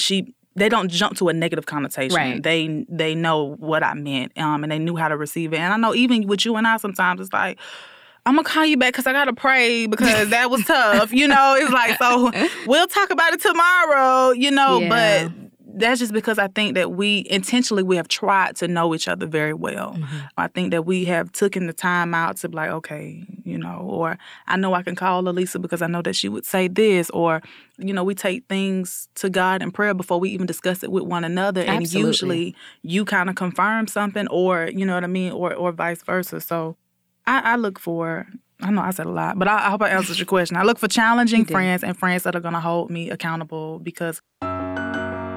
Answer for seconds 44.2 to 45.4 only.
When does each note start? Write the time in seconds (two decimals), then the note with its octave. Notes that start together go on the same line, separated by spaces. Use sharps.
44.42 F#2 E6
44.59 F#2
44.76 A#3 F#6
44.94 F#2 F#6
45.12 A#3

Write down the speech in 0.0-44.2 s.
She they don't jump to a negative connotation. Right. They they know what I meant, um, and they knew how to receive it. And I know even with you and I, sometimes it's like. I'm gonna call you back because I gotta pray because that was tough. You know, it's like so we'll talk about it tomorrow. You know, yeah. but that's just because I think that we intentionally we have tried to know each other very well. Mm-hmm. I think that we have taken the time out to be like, okay, you know, or I know I can call Elisa because I know that she would say this, or you know, we take things to God in prayer before we even discuss it with one another, Absolutely. and usually you kind of confirm something, or you know what I mean, or or vice versa. So I, I look for I know I said a lot, but I, I hope I answered your question. I look for challenging friends and friends that are going to hold me accountable because,